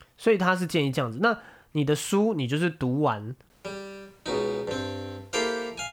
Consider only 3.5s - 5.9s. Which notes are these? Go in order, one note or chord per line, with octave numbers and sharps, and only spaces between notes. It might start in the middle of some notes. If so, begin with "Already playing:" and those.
G3
C#2 B2 D#4
G2 C4
A#3 E4 G4 A4 C5 F5
F5 G#5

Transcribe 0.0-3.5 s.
所以他是建议这样子。那你的书，你就是读完。